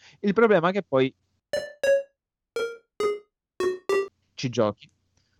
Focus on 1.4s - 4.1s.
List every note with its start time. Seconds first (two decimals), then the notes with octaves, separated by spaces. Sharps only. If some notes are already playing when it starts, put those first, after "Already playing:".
1.53 D5
1.84 C#5
2.56 A#4
3.00 G#4
3.60 F#4
3.89 G4